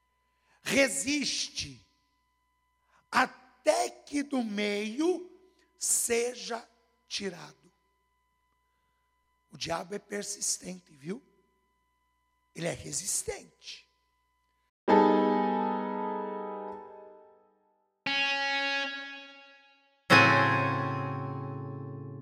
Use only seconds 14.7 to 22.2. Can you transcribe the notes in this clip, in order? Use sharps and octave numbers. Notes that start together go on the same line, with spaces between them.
G3 B3 D#4 G#4 A4
C#4
A2 C#3 C4 F#4 A4 G#5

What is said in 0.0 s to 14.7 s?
resiste até que do meio seja tirado. O diabo é persistente, viu? Ele é resistente.